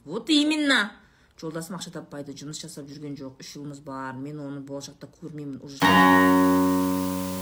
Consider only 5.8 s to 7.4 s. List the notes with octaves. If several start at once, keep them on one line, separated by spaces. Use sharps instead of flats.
F#2 A#5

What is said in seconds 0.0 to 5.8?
Вот именно! Жолдасым ақша таппайды жұмыс жасап жүрген жоқ үш ұлымыз бар мен оны болашақта көрмеймін уже